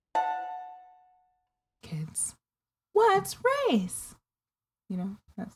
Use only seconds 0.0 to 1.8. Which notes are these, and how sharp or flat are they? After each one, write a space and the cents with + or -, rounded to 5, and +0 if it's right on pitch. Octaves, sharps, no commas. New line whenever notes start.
F#5 -15 A5 +10